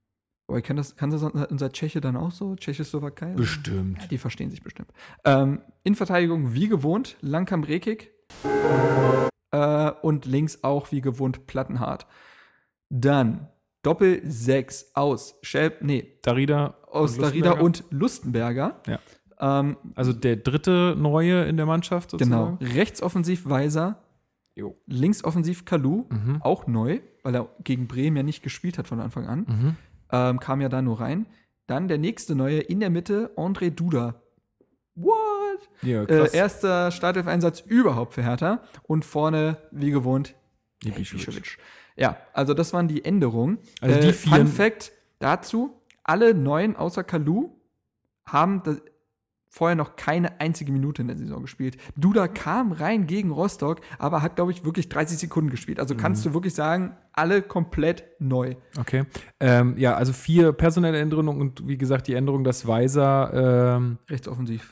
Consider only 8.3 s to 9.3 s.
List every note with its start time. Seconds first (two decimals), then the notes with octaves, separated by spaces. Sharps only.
8.44 D2 G#4
8.64 A#4
8.70 C3
8.83 A#4
8.96 C3
9.03 C5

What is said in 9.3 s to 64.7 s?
äh, und links auch wie gewohnt Plattenhart. Dann Doppel 6 aus Schelp, nee, Darida. aus und Darida Lustenberger. und Lustenberger. Ja. Ähm, Also der dritte Neue in der Mannschaft genau. sozusagen. Rechtsoffensiv Weiser, Jo. linksoffensiv Kalu, Mhm. auch neu, weil er gegen Bremen ja nicht gespielt hat von Anfang an. Mhm. Ähm, kam ja da nur rein. Dann der nächste Neue in der Mitte, André Duda. What? Ja, Äh, erster Startelf-Einsatz überhaupt für Hertha. Und vorne, wie gewohnt, Ibišević. Ja, also das waren die Änderungen. Also die äh, vier- Fun Fact dazu, alle neun außer Kalu haben das vorher noch keine einzige Minute in der Saison gespielt. Duda kam rein gegen Rostock, aber hat, glaube ich, wirklich 30 Sekunden gespielt. Also kannst Mhm. du wirklich sagen, alle komplett neu. Okay. Ähm, ja, also vier personelle Änderungen und wie gesagt die Änderung, dass Weiser ähm, Rechtsoffensiv.